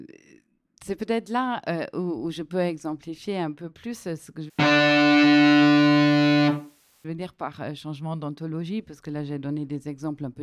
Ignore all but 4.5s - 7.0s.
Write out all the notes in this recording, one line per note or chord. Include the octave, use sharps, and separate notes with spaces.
D3 D4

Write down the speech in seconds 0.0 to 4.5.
c'est peut-être là euh, où, je peux exemplifier un peu plus euh, ce que je